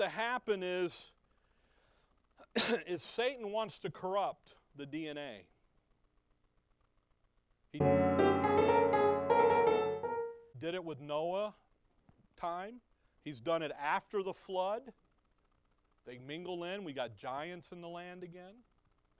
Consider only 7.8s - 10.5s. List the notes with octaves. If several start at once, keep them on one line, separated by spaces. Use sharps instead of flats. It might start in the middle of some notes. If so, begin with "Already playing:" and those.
Already playing: F#2 D3 F#3 A3
G4
G#4
A4
A#4
G#4
A#4
A4
A#4
A4
A#4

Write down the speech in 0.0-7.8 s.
to happen is, is Satan wants to corrupt the DNA. He